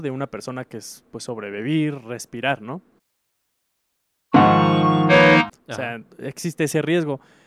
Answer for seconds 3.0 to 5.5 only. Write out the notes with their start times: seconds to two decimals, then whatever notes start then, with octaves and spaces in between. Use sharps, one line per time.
4.34 G#2 D#3 F3 F#5 C#6
5.08 A#3 D#4 B4 C#5